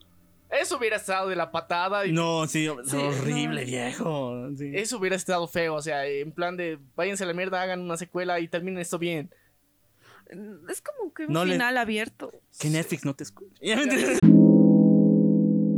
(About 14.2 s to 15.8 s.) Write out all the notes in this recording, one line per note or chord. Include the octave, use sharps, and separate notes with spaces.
E3 G#3 C4 C#4 D#4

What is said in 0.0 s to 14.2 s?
Eso hubiera estado de la patada y No, sí, horrible, no. viejo. sí. eso hubiera estado feo, o sea, en plan de váyanse a la mierda, hagan una secuela y terminen esto bien. Es como que un No le- final abierto. Que Netflix no te escuche.